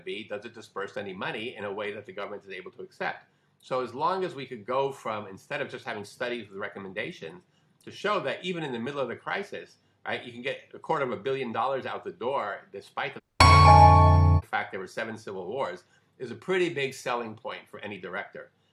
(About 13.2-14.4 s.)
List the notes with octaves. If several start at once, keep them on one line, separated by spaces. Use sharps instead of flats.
F2 A2 D3 C#6
D#5 G#5 A5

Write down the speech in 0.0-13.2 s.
be does it disperse any money in a way that the government is able to accept? So as long as we could go from instead of just having studies with recommendations to show that even in the middle of the crisis, right, you can get a quarter of a billion dollars out the door despite the